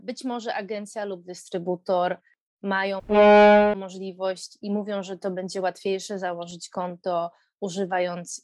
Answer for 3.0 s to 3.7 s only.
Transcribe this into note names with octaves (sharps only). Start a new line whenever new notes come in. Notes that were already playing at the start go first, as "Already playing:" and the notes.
G#3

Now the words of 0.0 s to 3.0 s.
być może agencja lub dystrybutor mają